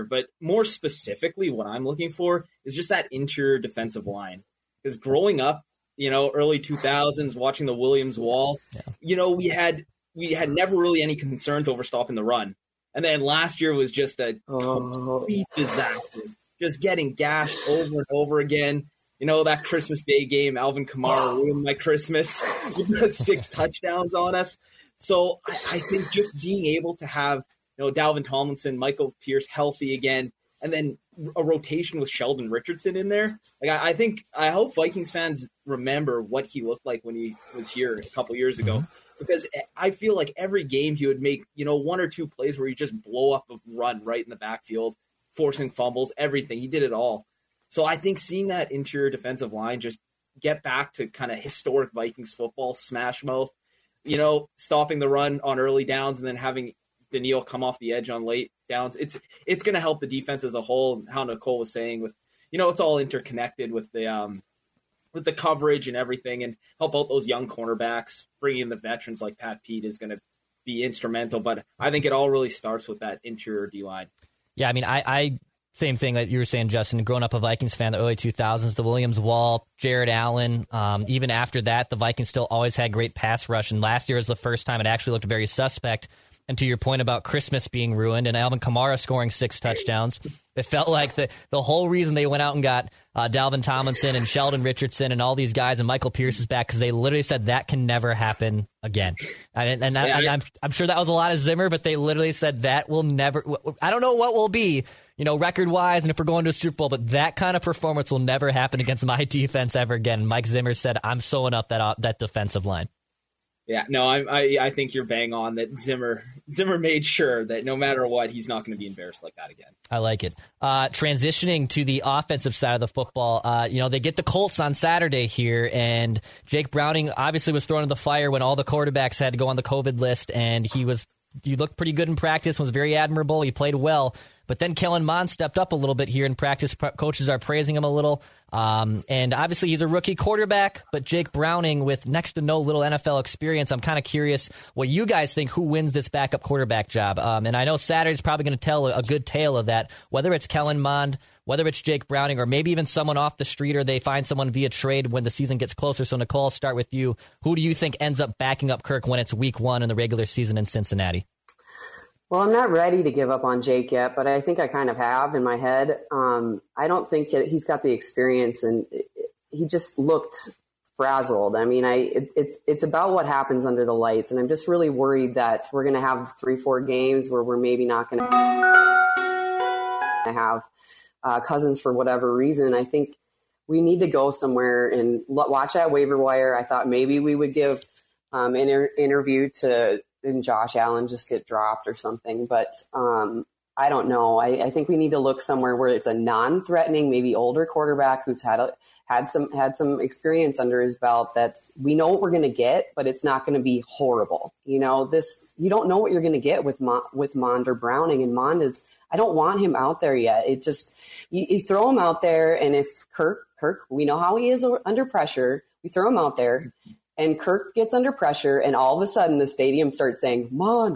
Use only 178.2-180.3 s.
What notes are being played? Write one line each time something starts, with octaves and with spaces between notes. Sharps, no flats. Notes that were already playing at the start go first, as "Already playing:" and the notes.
Already playing: B3 D#6
F#4 D#6
F#6
F#5 F6
F#4
B4
G#5